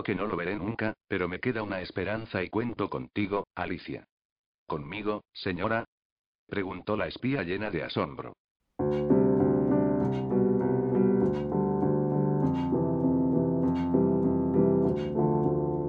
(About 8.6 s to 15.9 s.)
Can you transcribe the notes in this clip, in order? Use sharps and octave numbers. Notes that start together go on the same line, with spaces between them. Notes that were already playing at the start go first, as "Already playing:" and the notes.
D2
C3 G3 D4
D2
C3 G3 D4
C2
B2 G3
C2
B2 G3
D2
D3 G3
D2
D3 G3
F2
C3 E3
F2
C3 E3
F2
C3 E3 G3
F2
C3 E3 G3
D2
D3 F3 A3
D2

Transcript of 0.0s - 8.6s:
que no lo veré nunca, pero me queda una esperanza y cuento contigo, Alicia. ¿Conmigo, señora? preguntó la espía llena de asombro.